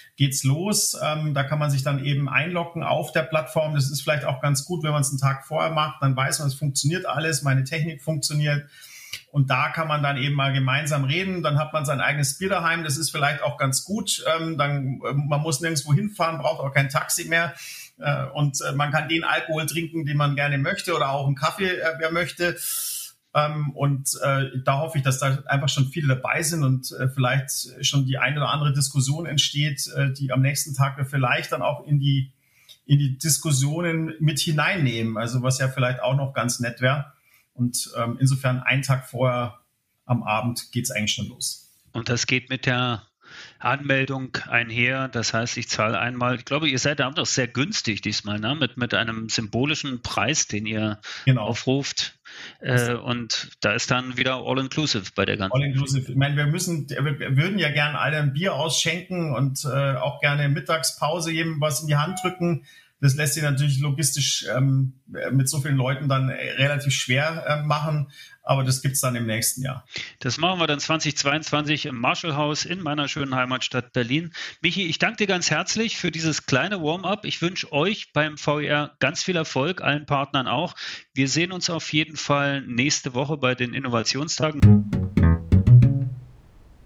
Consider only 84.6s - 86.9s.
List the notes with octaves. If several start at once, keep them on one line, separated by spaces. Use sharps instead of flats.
G#2
F#2
F#2
E2
F#2
B2
C#3